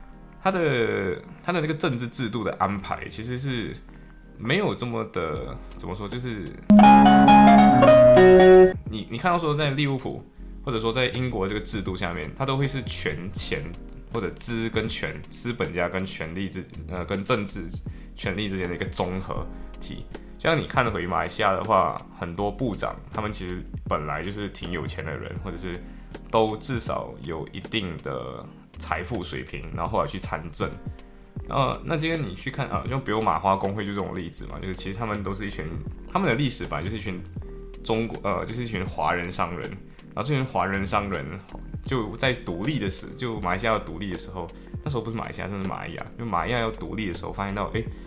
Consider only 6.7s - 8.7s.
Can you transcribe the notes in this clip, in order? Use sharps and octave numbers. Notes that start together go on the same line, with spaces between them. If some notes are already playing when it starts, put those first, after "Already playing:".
Already playing: G#3
F#5
C#3 G#5
F#5
G#3 G#5
F5
F#5
B2
C#5
D#5
F#3 F#4
F#4